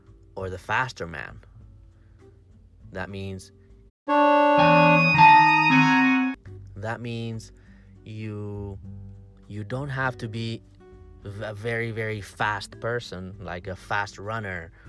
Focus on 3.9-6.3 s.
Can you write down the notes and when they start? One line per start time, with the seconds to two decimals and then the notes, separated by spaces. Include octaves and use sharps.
4.08 D4 C#5
4.58 E2 G#5 D#6
5.14 D#3 A5 A#5
5.70 C4 C#5 F#5 G#5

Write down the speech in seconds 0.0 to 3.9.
or the faster man. That means